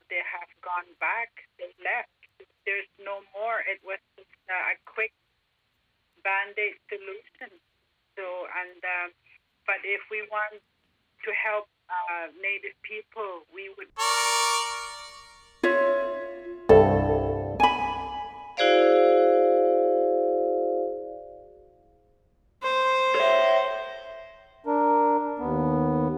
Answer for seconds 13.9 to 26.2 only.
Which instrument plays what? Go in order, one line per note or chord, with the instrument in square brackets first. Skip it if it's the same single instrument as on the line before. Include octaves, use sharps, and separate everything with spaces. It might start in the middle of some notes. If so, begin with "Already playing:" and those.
[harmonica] A#4 D5 C#6
[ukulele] F4 C#5 E5
[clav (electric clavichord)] C2 G2 [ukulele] A4
[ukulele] G#5 B5
[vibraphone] E4 F#4 G#4 C5 D5 F5
[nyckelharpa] C5
[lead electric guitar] C#5 E5
[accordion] D4 A#4
D#2 B3